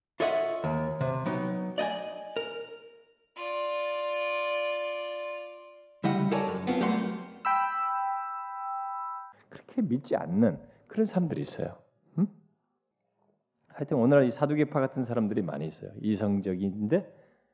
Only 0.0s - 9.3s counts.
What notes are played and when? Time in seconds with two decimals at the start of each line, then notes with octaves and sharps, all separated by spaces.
0.20 F4 A4 C#5 D#5 E5 F#5
0.64 D#2
1.01 C3
1.26 F#3 B3 D#4 G5
1.78 D5 D#5 G5 G#5
2.36 A#4
3.37 F4 D5
6.04 D2 C#3 G3 E4 D#5 F#5
6.31 A4 A#4 C#5 D5 G#5 A5
6.48 F#2
6.67 B3 C4 F4
6.80 F#3 G3 A3 A#3 F#5 C6
7.45 G5 B5 E6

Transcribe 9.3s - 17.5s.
그렇게 믿지 않는 그런 사람들이 있어요. 음? 하여튼 오늘날 이 사두개파 같은 사람들이 많이 있어요. 이성적인데